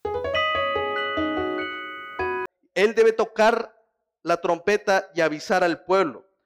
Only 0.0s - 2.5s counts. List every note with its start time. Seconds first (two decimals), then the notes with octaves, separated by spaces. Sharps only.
0.05 G#4
0.14 B4
0.24 C#5
0.33 D#5 D#6 B6 D#7 F#7
0.55 C#5
0.75 G#4
0.96 F#6 B6 F#7
1.17 D#4
1.37 F#4
1.58 F#6 C#7 F#7
2.19 F#4 B5 G#6 D#7